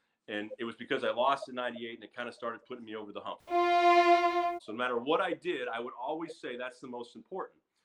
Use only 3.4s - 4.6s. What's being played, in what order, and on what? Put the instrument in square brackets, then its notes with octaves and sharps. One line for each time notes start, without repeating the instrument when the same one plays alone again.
[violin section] F4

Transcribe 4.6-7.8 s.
So no matter what I did, I would always say that's the most important.